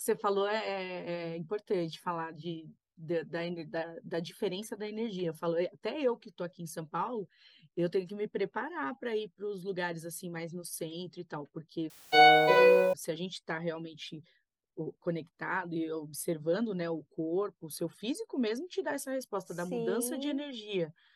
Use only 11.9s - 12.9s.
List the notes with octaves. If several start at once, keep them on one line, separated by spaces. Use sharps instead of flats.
D#3 F#5
F#3 B4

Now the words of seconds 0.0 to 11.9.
você falou é, é, é importante falar de, da, da, da, diferença da energia. Falo, até eu que estou aqui em São Paulo, eu tenho que me preparar para ir para os lugares assim mais no centro e tal, porque